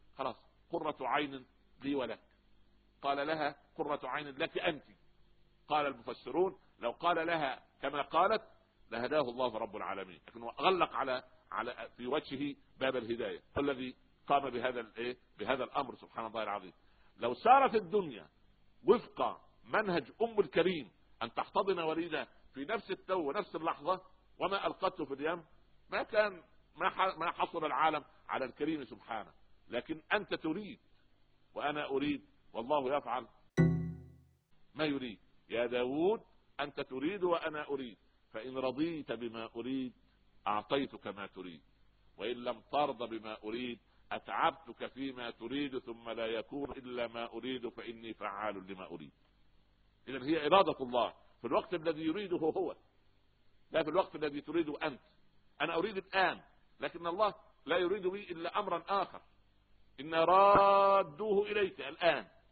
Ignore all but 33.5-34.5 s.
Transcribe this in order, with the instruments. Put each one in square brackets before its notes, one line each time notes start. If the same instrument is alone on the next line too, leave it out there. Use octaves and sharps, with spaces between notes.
[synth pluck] E2 C3 E3 F#4 B6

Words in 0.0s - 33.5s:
خلاص قرة عين لي ولك. قال لها قرة عين لك أنت. قال المفسرون لو قال لها كما قالت لهداه الله رب العالمين. لكن غلق على على في وجهه باب الهداية. الذي قام بهذا الايه بهذا الأمر سبحان الله العظيم. لو سارت الدنيا وفق منهج أم الكريم أن تحتضن وليدها في نفس التو ونفس اللحظة وما ألقته في اليم ما كان ما ما حصل العالم على الكريم سبحانه. لكن أنت تريد وأنا أريد والله يفعل